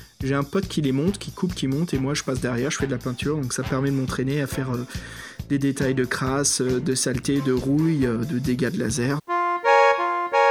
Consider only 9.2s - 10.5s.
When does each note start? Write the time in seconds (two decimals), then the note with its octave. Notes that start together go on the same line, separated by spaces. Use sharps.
9.28 F4
9.64 A#4 C#5 G#5
9.98 F4
10.32 A#4 C#5 G#5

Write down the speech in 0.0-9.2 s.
J'ai un pote qui les monte, qui coupe, qui monte, et moi je passe derrière, je fais de la peinture, donc ça permet de m'entraîner à faire des détails de crasse, euh, de saleté, de rouille, euh, de dégâts de laser.